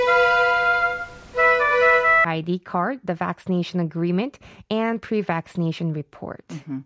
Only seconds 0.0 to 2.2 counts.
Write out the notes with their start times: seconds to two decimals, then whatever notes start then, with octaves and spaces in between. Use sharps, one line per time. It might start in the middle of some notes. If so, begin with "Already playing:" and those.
Already playing: B4
0.08 F5
1.38 B4 E5
1.60 D5
1.72 B4
1.82 E5
2.04 E5